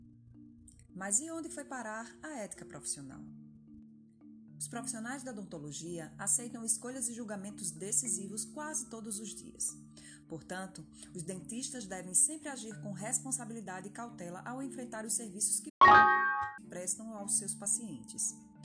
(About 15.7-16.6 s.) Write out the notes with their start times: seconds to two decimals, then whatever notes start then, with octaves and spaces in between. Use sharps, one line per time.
15.81 C#6
15.85 A#6
15.88 G#5
15.91 D#6
15.94 G6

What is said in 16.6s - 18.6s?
prestam aos seus pacientes.